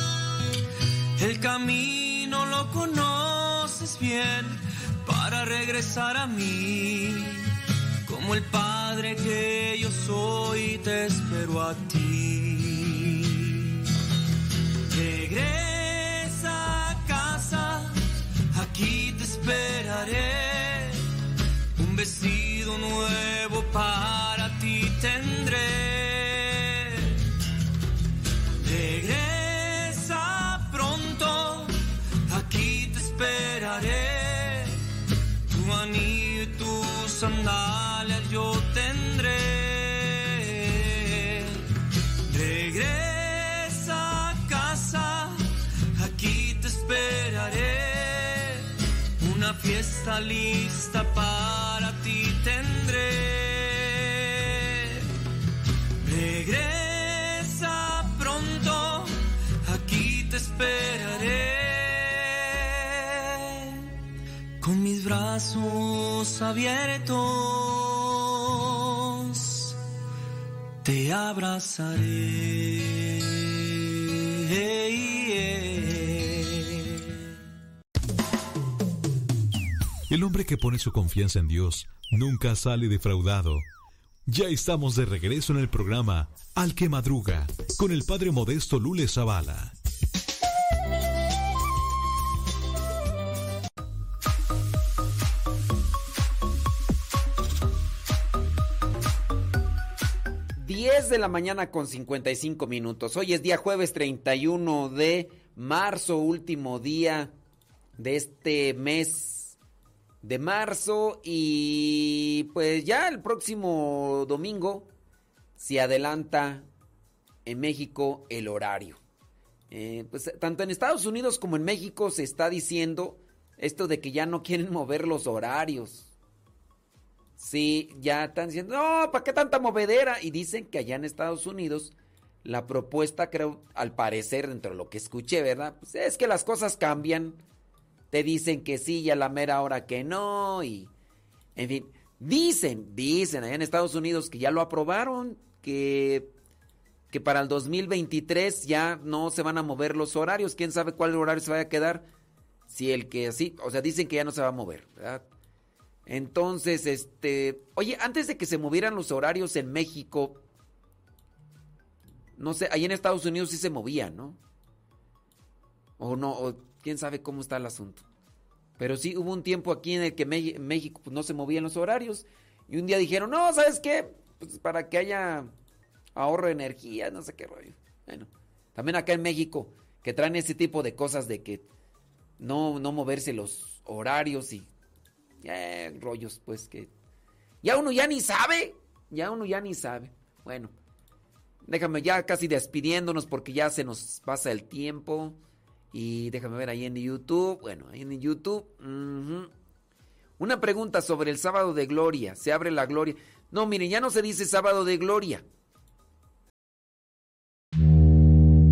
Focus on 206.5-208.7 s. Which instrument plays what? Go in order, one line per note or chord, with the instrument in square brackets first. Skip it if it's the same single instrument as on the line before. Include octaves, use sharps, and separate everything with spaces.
[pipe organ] D#2